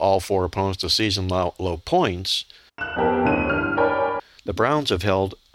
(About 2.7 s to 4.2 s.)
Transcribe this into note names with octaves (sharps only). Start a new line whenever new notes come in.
F#6 E7
F2 B3 G4 A#4
D2 E4 C#5 F#6 D#7
G2 F6
A#4 C#5 D5 G5 G#5 B5